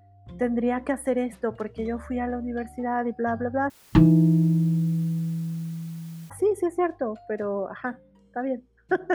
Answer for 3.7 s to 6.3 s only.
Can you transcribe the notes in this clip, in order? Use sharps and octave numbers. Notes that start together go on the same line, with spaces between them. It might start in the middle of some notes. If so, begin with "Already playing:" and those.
E3 D#4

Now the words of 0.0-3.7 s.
tendría que hacer esto porque yo fui a la universidad y bla, bla, bla.